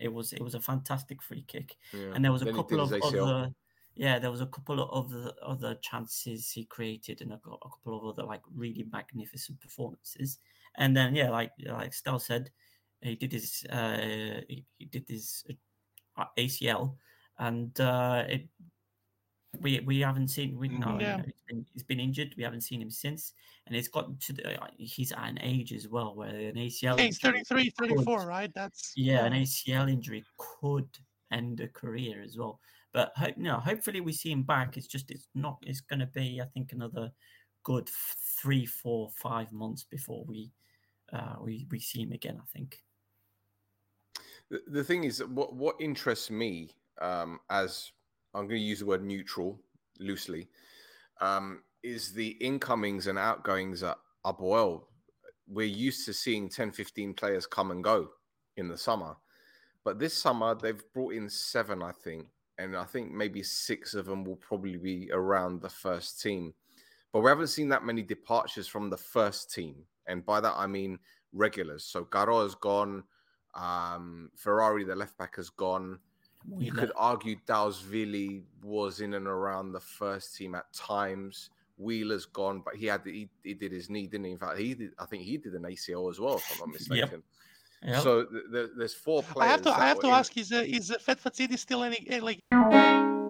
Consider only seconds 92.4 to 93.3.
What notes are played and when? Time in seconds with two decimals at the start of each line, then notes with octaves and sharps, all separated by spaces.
92.52 B3
92.61 A3
92.71 G#3 C#4 D#4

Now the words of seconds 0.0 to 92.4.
It was it was a fantastic free kick, yeah. and there was a then couple of other, yeah, there was a couple of other other chances he created, and a, a, couple of other like really magnificent performances. And then yeah, like like Stel said, he did his uh, he, he did his uh, ACL, and uh, it we we haven't seen. We no, yeah. he's, been, he's been injured. We haven't seen him since, and it's gotten to the, uh, he's at an age as well where an ACL. he's 33, 34, could, right? That's yeah, yeah, an ACL injury could end a career as well. But hope no, hopefully we see him back. It's just it's not. It's going to be I think another good three, four, five months before we uh, we we see him again. I think. The, the thing is, what what interests me um, as I'm going to use the word neutral loosely, um, is the incomings and outgoings at well. We're used to seeing 10, 15 players come and go in the summer. But this summer, they've brought in seven, I think. And I think maybe six of them will probably be around the first team. But we haven't seen that many departures from the first team. And by that, I mean regulars. So Garó has gone. Um, Ferrari, the left back, has gone. You could argue Dalsvili was in and around the first team at times. Wheeler's gone, but he had he, he did his knee, didn't he? In fact, he did. I think he did an ACL as well, if I'm not mistaken. Yep. Yep. So th- there's four players. I have to. I have to ask: Is uh, is uh, Fetfatzidis still any eh, like?